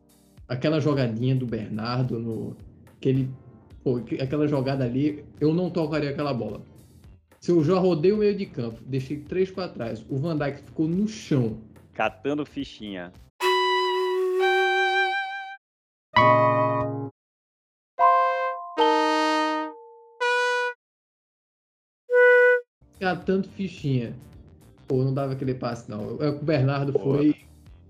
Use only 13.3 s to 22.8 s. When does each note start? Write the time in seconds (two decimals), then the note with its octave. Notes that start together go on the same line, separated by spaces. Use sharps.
13.42 F#4 B5
14.40 G5
16.16 A#2 C#3 D#5 B5 C#6
17.99 C5 F5 B5 C6
18.78 D#4 A#4 A5 G7
20.21 B4
22.11 B4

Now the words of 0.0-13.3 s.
aquela jogadinha do Bernardo no aquele pô, aquela jogada ali, eu não tocaria aquela bola. Se eu já rodei o meio de campo, deixei três para trás, o Van Dijk ficou no chão, catando fichinha.